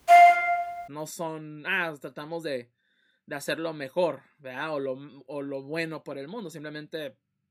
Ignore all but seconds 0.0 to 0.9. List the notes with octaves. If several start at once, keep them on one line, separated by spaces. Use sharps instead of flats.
F5